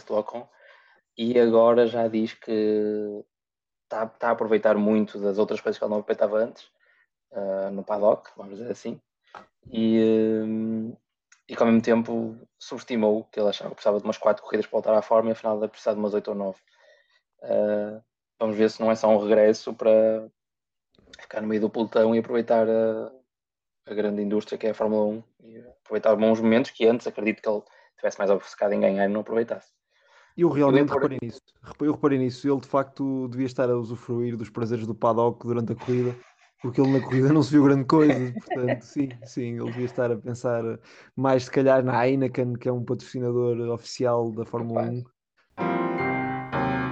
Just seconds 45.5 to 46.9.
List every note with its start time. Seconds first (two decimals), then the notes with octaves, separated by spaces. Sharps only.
45.58 E3 F3 G3 A#3 C4
45.98 G#1 C3 G4 C7
46.52 D#2 C3 F#3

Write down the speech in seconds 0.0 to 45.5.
isso do Ocon. E agora já diz que está, está a aproveitar muito das outras coisas que ele não aproveitava antes, uh, no paddock, vamos dizer assim, e, um, e que ao mesmo tempo subestimou que ele achava que precisava de umas 4 corridas para voltar à forma e afinal deve precisar de umas 8 ou 9. Uh, vamos ver se não é só um regresso para ficar no meio do pelotão e aproveitar a, a grande indústria que é a Fórmula 1 e aproveitar bons momentos que antes acredito que ele tivesse mais obcecado em ganhar e não aproveitasse. Eu realmente eu reparei nisso. Eu reparei nisso. Ele de facto devia estar a usufruir dos prazeres do paddock durante a corrida, porque ele na corrida não se viu grande coisa. Portanto, sim, sim, ele devia estar a pensar mais se calhar na Heineken, que é um patrocinador oficial da Fórmula 1,